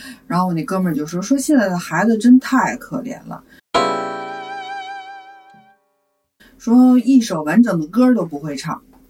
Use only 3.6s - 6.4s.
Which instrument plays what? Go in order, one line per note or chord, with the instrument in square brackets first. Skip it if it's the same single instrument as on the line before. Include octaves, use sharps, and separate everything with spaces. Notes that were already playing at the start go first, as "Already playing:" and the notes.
[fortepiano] C#3 G3 C#4 [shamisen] B3 F4 [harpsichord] E4 [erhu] G5